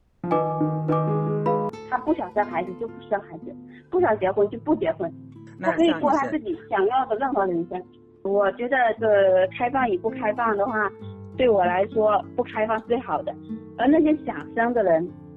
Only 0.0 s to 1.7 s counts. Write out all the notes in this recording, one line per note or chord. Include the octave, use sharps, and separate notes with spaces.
F3
D#3 B4 D#5 G#5 D6
D#3
D#3 B4 D#5 G#5 D6
G#3
G#3
G#3 B4 F5 B5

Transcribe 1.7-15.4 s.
他不想生孩子就不生孩子，不想结婚就不结婚，他可以过他自己想要的任何人生。我觉得这开放与不开放的话，对我来说不开放最好的。而那些想生的人，